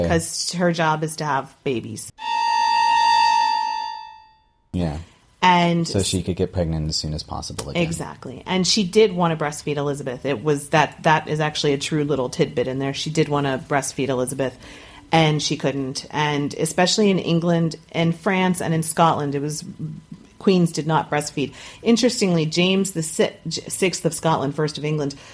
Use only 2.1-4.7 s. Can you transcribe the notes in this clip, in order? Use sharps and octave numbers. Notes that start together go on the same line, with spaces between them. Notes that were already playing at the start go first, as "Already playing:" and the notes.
A5 A#5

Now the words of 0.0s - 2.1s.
Because her job is to have babies.